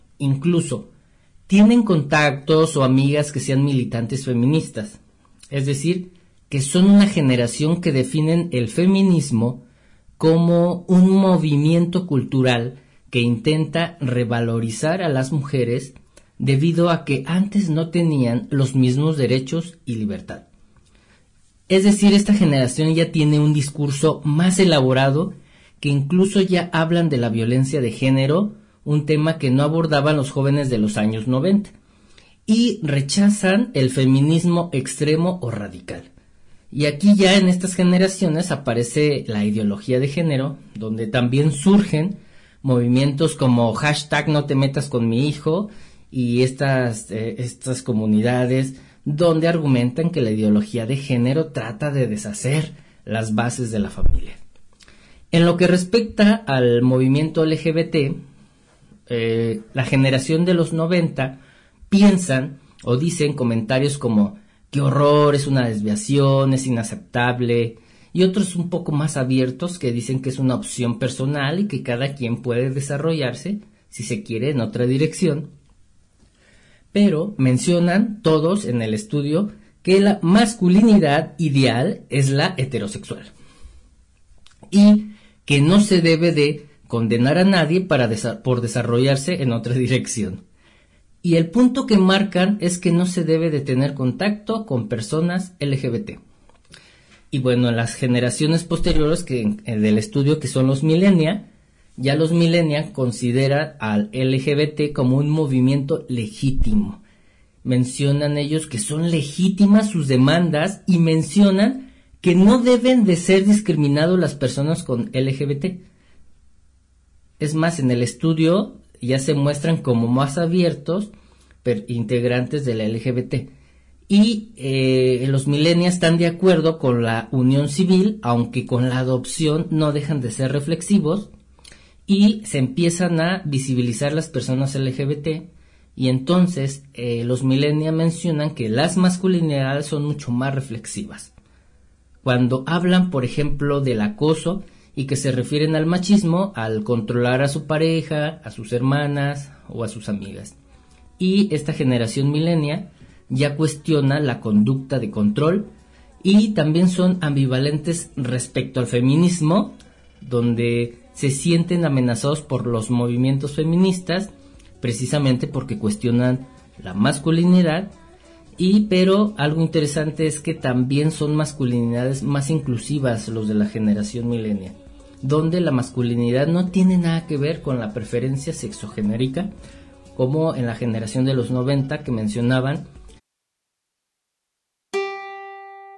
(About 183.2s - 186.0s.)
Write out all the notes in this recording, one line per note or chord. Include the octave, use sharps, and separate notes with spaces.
G4